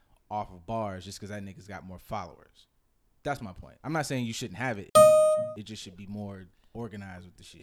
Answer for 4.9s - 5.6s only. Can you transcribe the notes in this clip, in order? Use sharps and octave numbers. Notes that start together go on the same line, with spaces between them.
D#5